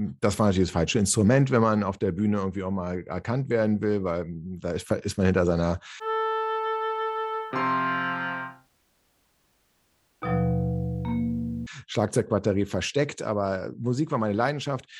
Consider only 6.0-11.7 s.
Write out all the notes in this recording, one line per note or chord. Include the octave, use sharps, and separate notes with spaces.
A4
C3 F3 C6
D#2 B2 F3 F#3
A#3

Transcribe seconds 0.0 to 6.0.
das war natürlich das falsche Instrument, wenn man auf der Bühne irgendwie auch mal erkannt werden will, weil da ist, ist man hinter seiner